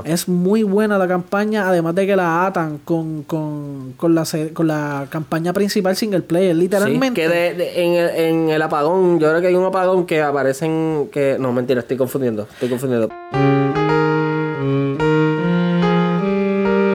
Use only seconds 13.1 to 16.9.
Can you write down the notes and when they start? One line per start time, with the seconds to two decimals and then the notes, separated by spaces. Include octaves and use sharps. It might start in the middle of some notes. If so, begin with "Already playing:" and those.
Already playing: F4
13.34 C#3 G4
13.75 D#3 G#4
13.89 A#4
14.58 C#3
14.99 D#3 A#4
15.41 F3
15.82 G#4
16.24 G3
16.65 A#4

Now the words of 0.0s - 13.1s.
Es muy buena la campaña, además de que la atan con, con, con, la, con la campaña principal single player, literalmente. Sí, que de- de- en, el, en el apagón, yo creo que hay un apagón que aparecen que... No, mentira, estoy confundiendo. Estoy confundiendo.